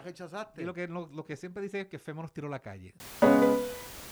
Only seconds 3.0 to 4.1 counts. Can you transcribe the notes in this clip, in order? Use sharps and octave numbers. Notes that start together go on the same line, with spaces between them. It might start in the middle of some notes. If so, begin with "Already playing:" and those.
C#3 G#3 B3 C#5
B4